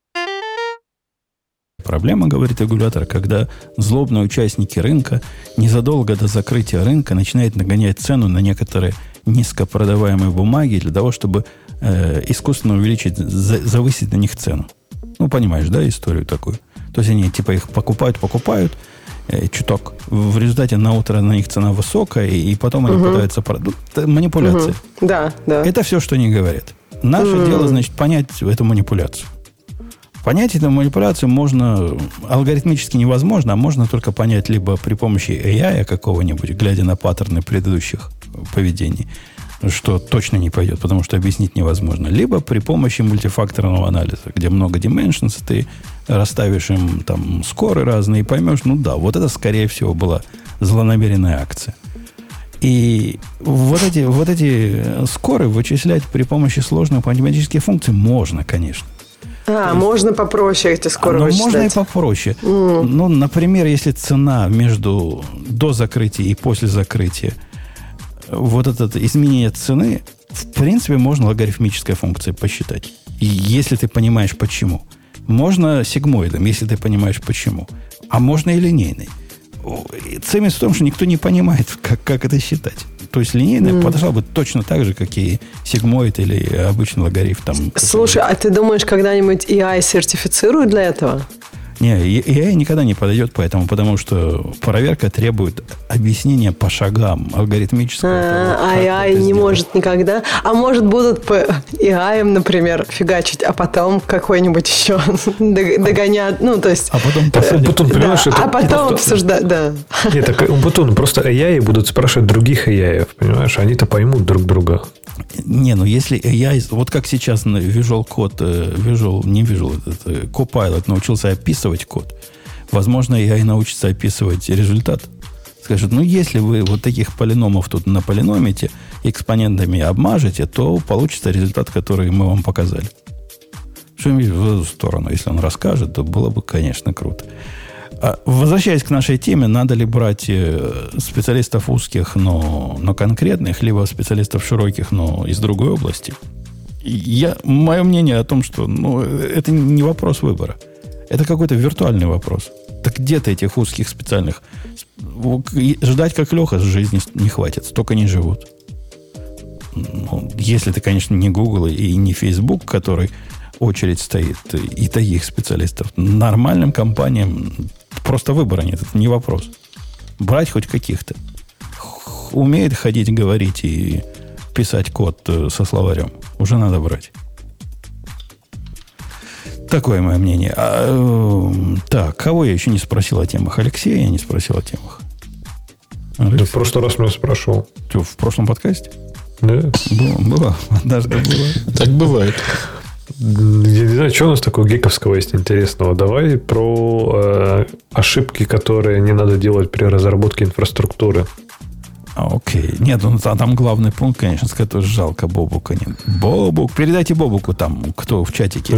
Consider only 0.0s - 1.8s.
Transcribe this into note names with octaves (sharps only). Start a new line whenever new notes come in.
F4
G4
A4
A#4